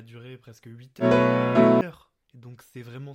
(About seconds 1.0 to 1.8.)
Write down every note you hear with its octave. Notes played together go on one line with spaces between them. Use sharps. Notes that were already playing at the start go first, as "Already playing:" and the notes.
Already playing: B2 F#3 A3 E4 C#5
B4
B2 F#3 A3 E4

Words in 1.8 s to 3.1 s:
heures. Et donc c'est vraiment